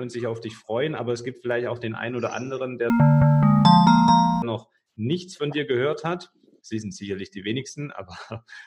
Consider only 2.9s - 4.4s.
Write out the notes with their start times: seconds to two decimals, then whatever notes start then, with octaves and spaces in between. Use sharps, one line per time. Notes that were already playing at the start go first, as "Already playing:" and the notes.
Already playing: A#3
3.00 D3
3.21 D3
3.43 G#3
3.65 F3 A5
3.87 A#3 A#5
4.08 F3 A#5